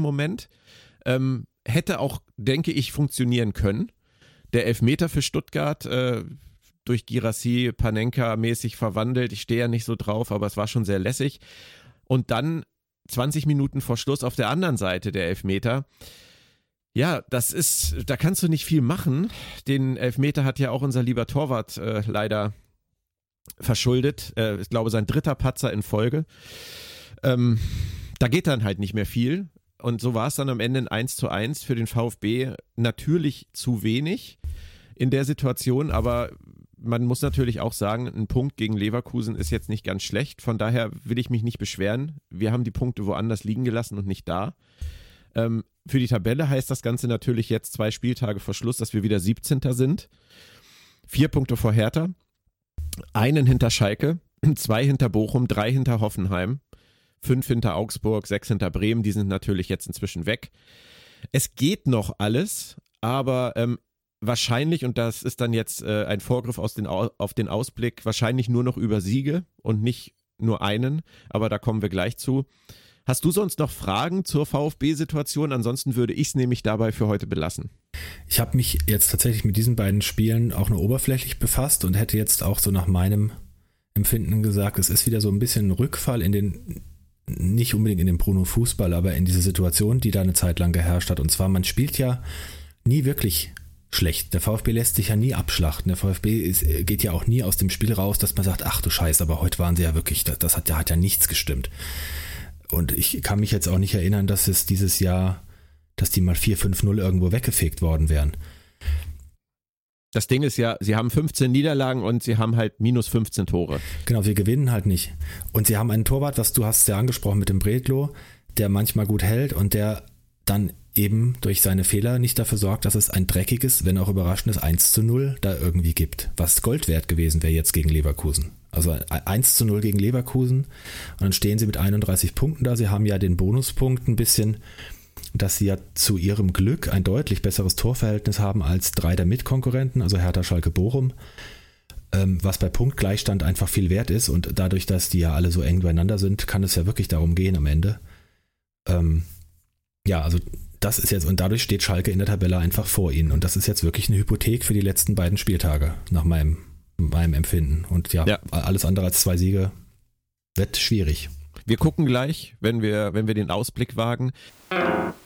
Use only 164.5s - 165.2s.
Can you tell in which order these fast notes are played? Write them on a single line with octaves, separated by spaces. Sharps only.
F#3 F3 E2 G#2